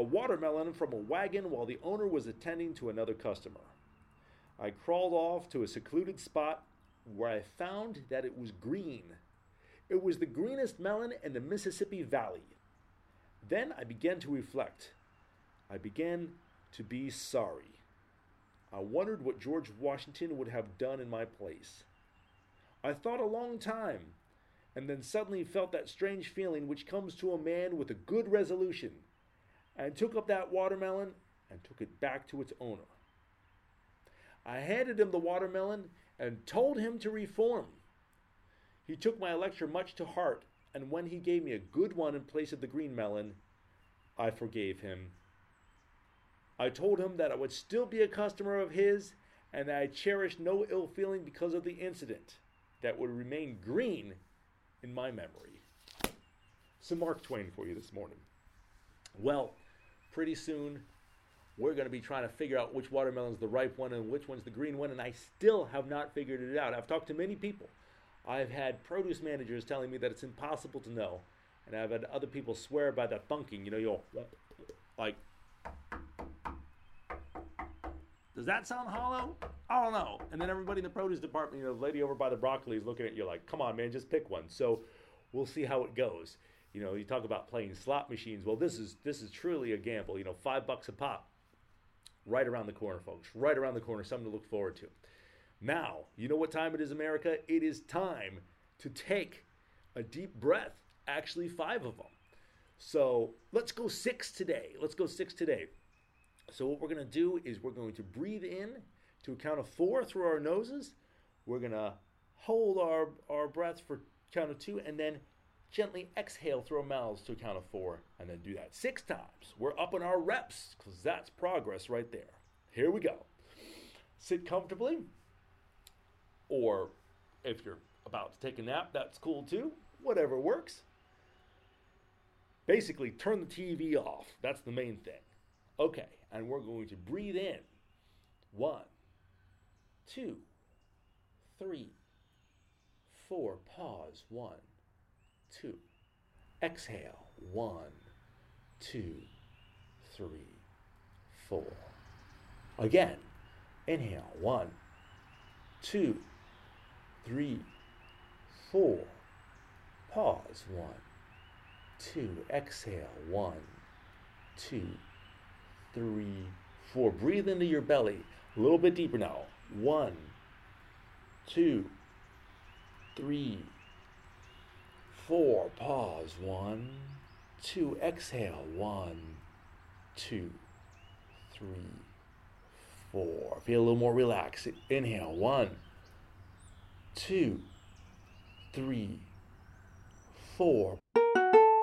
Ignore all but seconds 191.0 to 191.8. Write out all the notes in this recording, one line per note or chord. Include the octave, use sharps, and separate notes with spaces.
A#4
F#4
A4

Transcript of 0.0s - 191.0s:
watermelon from a wagon while the owner was attending to another customer. I crawled off to a secluded spot where I found that it was green. It was the greenest melon in the Mississippi Valley. Then I began to reflect. I began to be sorry. I wondered what George Washington would have done in my place. I thought a long time, and then suddenly felt that strange feeling which comes to a man with a good resolution, and took up that watermelon and took it back to its owner. I handed him the watermelon and told him to reform. He took my lecture much to heart, and when he gave me a good one in place of the green melon, I forgave him I told him that I would still be a customer of his and that I cherished no ill feeling because of the incident that would remain green in my memory. Some Mark Twain for you this morning. Well, pretty soon we're going to be trying to figure out which watermelon's the ripe one and which one's the green one, and I still have not figured it out. I've talked to many people. I've had produce managers telling me that it's impossible to know, and I've had other people swear by that thunking. You know, you'll like does that sound hollow? I don't know. And then everybody in the produce department, you know, the lady over by the broccoli is looking at you like, come on, man, just pick one. So we'll see how it goes. You know, you talk about playing slot machines. Well, this is this is truly a gamble. You know, five bucks a pop, right around the corner, folks. Right around the corner, something to look forward to. Now, you know what time it is, America? It is time to take a deep breath, actually, five of them. So let's go six today. Let's go six today. So, what we're to do is we're going to breathe in to a count of four through our noses. We're going to hold our, our breath for count of two and then gently exhale through our mouths to a count of four and then do that six times. We're up on our reps because that's progress right there. Here we go. Sit comfortably, or if you're about to take a nap, that's cool too. Whatever works. Basically, turn the TV off. That's the main thing. Okay, and we're going to breathe in. One, two, three, four. Pause. One, two. Exhale. One, two, three, four. Again. Inhale. One, two, three, four. Pause. One, two. Exhale. One, two, three, four. Breathe into your belly. A little bit deeper now. One, two, three, four. Pause. One, two. Exhale. One, two, three, four. Feel a little more relaxed. Inhale. One, two, three, four.